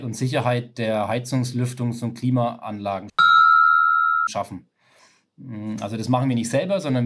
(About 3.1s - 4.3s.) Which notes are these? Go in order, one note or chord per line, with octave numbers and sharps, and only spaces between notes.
E6 F6